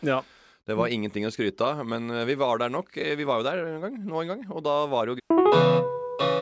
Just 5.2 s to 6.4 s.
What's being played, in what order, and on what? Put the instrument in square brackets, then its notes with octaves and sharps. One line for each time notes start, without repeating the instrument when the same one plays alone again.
[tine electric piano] E4
F#4
G#4
[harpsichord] E2 C#3 E3 [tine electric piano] B4
[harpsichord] C#3 E3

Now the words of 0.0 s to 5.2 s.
Ja. Det var ingenting å skryte av, men eh, vi var der nok. Eh, Vi var jo der en gang, nå en gang, og da var det jo